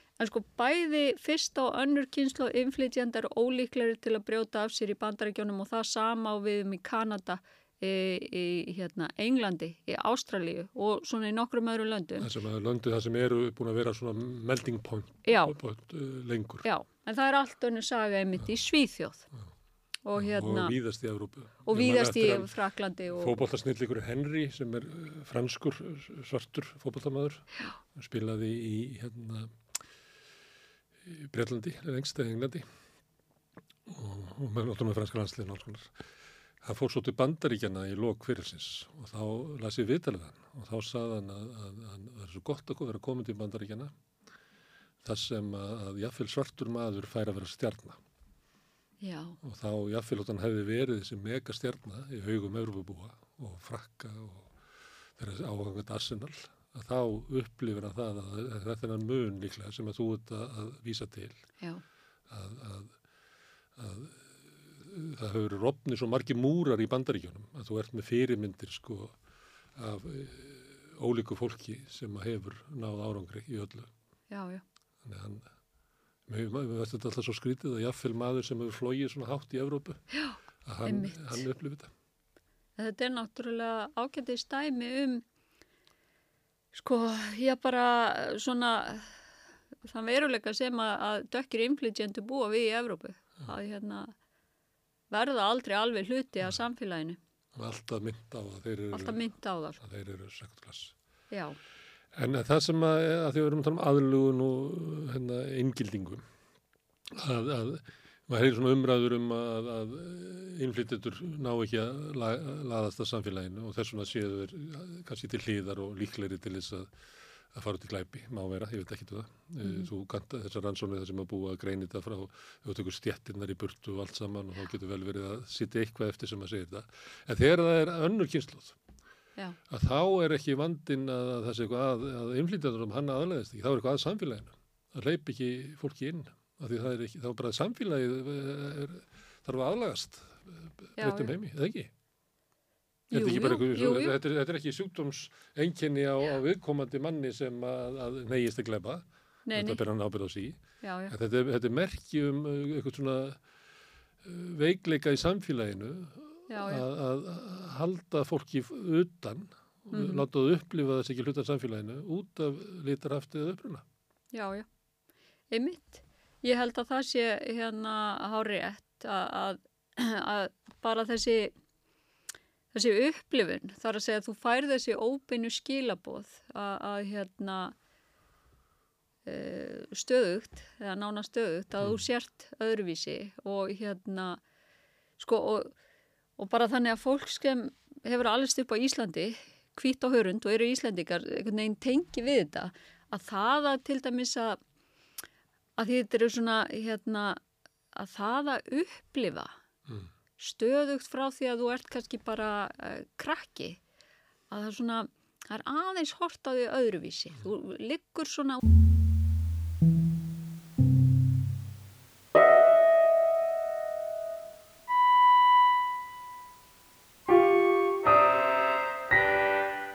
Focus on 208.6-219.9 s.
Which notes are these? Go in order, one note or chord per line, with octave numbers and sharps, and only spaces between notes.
E2 A3
E3
G2 C3 C4
D#5 E5 F#5
B5
F4 G4 C#6
C5 D5 E5 A#5 D#6
D4 G4 B4 A#6 B6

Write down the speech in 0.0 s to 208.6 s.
En sko bæði fyrst á önnur kynslu og inflytjandar er ólíkleri til að brjóta af sér í bandarækjónum og það sama á viðum í Kanada, í, í hérna, Englandi, í Ástralíu og svona í nokkrum öðru löndum. Það sem er löndu það sem eru búin að vera svona melding point, point uh, lengur. Já, en það er allt önnu saga einmitt í Svíþjóð. Já. Og, hérna, og víðast í Európu. Og víðast í Fraklandi. Fóboltasnillikur Henry sem er uh, franskur svartur fóboltamæður spilaði í hérna í Breitlandi, eða Englandi og, og með náttúrulega franska landsliðin og alls hann fór svo til bandaríkjana í lók fyrirsins og þá las ég viðtalið hann og þá sað hann að það er svo gott að vera komin til bandaríkjana þar sem að, að jáfnveil svartur maður fær að vera stjarnar Já. og þá jáfnveil hann hefði verið þessi mega stjarnar í haugum Európabúa og frakka og þeirra áhangat Arsenal að þá upplifir að það að þetta er enn mun líklega sem að þú ert að, vísa til að, að, að það hefur rofni svo margi múrar í bandaríkjónum að þú ert með fyrirmyndir sko af e, ólíku fólki sem að hefur náð árangri í öllu já, já. þannig að hann við verðum þetta alltaf svo skrítið að jáfnfél maður sem hefur flóið svona hátt í Evrópu já, að hann, hann upplifir þetta Þetta er náttúrulega ákveðið stæmi um Sko, ég bara svona þann veruleika sem að, að dökkir inflytjendu búa við í Evrópu að hérna, verða aldrei alveg hluti af samfélaginu. Alltaf mynd á það. Eru, Alltaf mynd á það. Þeir eru sekundklass. Já. En það sem að, að því við erum að tala um aðlugun og hérna, eingildingum að, að maður hefur svona umræður um að, að innflytjendur ná ekki að la, laðast að samfélaginu og þess vegna séu þeir kannski til hlýðar og líkleri til þess að, að fara út í glæpi, má vera, ég veit ekki til það. Mm. Þú kanta þessar rannsónu þar sem að búa að greina þetta frá auðvitaður stjettinnar í burtu og allt saman og þá getur vel verið að sitja eitthvað eftir sem að segja þetta. En þegar það er önnur kynsluð, að þá er ekki vandin að það sé eitthvað að, að innflytjendur um hann aðlæðist ekki, þá er eitthvað að samfélaginu, það leip ekki fólki inn er ekki, þá er bara samfélagið er, þarf að aðlagast breytum heimi, eða ekki? Jú, þetta, er jú, jú, þetta, er, þetta er ekki sjúkdómsenginni á, á viðkomandi manni sem að, að neyjist að glepa þetta ber hann ábyrð á sí já, já. Þetta, er, þetta er merki um uh, eitthvað svona veikleika í samfélaginu já, að, að halda fólki utan mm -hmm. láta það upplifa þess ekki hluta samfélaginu út af litarhaftið uppruna Já, já, einmitt Ég held að það sé hérna hárétt að, að, að bara þessi, þessi upplifun þar að segja að þú fær þessi óbeinu skilaboð að, að hérna e, stöðugt eða nána stöðugt að mm. þú sért öðruvísi og hérna sko og, og bara þannig að fólk sem hefur allist upp á Íslandi hvít á hörund og eru Íslandikar einhvern veginn tengi við þetta að það að til dæmis að að þetta eru svona hérna, að það að upplifa mm. stöðugt frá því að þú ert kannski bara uh, krakki að það er svona það er aðeins hort á því öðruvísi mm. þú liggur svona